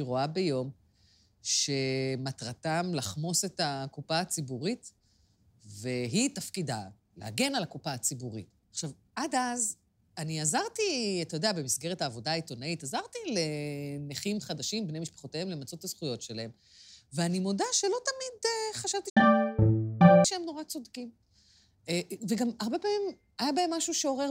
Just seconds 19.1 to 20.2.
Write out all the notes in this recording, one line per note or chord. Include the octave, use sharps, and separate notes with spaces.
A3 D5 G5
A2
F3 D5 G5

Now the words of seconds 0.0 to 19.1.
רואה ביום, שמטרתם לחמוס את הקופה הציבורית, והיא תפקידה להגן על הקופה הציבורית. עכשיו, עד אז אני עזרתי, אתה יודע, במסגרת העבודה העיתונאית, עזרתי לנכים חדשים, בני משפחותיהם, למצות את הזכויות שלהם. ואני מודה שלא תמיד uh, חשבתי